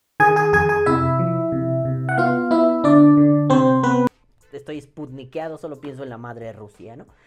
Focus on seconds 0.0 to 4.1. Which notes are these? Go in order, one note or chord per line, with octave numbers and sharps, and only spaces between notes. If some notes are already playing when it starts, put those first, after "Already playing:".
D#3 G#4 G#5
G#4 G#5
F2 G#4 G#5
G#4 G#5
C3 E4 E5
F3
C3
C3
F#5
B3 F4 F5
B3 E4 E5
D3 D4 D5
D3
C3 C4 C5
B3 C4 B4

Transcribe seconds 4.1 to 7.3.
estoy sputnikeado, solo pienso en la madre de Rusia, ¿no?